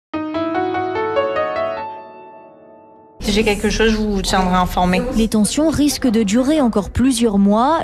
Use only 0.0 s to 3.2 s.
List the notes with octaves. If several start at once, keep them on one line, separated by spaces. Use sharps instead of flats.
D#4
E4
F#4
F#4
A4
C#5
D#5
E5
A5